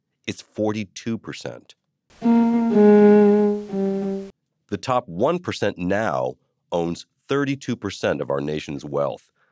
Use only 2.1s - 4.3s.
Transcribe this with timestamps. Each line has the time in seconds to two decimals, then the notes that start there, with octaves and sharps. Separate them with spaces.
2.23 A#3
2.73 G#3
3.71 G3